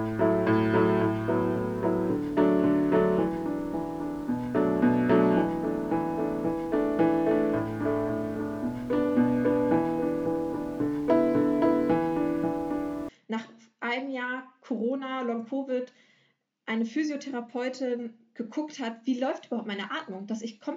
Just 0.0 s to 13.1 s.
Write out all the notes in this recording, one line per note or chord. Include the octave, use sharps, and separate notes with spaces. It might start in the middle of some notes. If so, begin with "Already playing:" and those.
Already playing: A2
F#3 A3 E4
A2
F#3 A3 E4
A2
F#3 B3 E4
A2
F#3 B3 E4
D3
F#3 A3 D4
D3
F#3 A3 D4
E3
D4
E3
D4
B2
F#3 A3 D4
B2
F#3 A3 D4
E3
A3 D4
E3
A3 D4
E3
A3 D4
E3
A3 D4
A2
A3 D4
A2
A3 D4
B2
B3 D4
B2
B3 D4
E3
B3 D4
E3
B3 D4
D3
B3 E4
D3
B3 E4
E3
D4
E3
D4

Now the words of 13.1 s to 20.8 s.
nach einem Jahr Corona, Long Covid eine Physiotherapeutin geguckt hat, wie läuft überhaupt meine Atmung, dass ich,